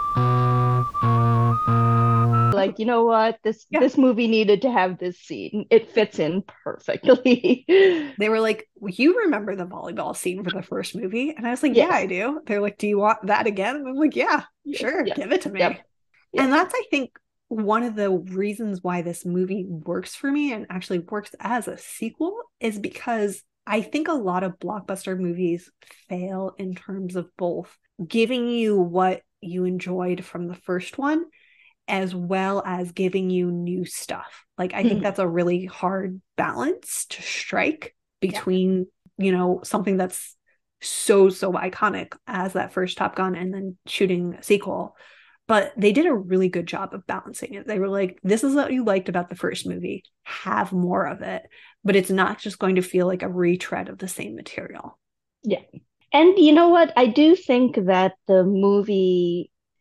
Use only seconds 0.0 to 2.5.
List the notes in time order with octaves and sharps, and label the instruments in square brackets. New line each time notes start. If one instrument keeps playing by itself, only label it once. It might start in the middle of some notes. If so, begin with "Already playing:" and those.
Already playing: [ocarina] D6
[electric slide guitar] B2
[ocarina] D6
[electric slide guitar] A#2 [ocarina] C#6
[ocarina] D6
C#6
D#6
[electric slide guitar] A#2
[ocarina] E6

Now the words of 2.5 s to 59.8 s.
like you know what this Yeah. this movie needed to have this scene it fits in perfectly They were like, you remember the volleyball scene for the first movie? And I was like, yeah, I do. They're like, do you want that again? And I'm like, yeah, sure, Yes. give it to me. Yep. Yep. And that's, I think, one of the reasons why this movie works for me and actually works as a sequel is because I think a lot of blockbuster movies fail in terms of both giving you what you enjoyed from the first one as well as giving you new stuff. Like I think Mhm. that's a really hard balance to strike between, you know, something that's so so iconic as that first Top Gun and then shooting a sequel. But they did a really good job of balancing it. They were like, this is what you liked about the first movie. Have more of it. But it's not just going to feel like a retread of the same material. Yeah. And you know what I do think that the movie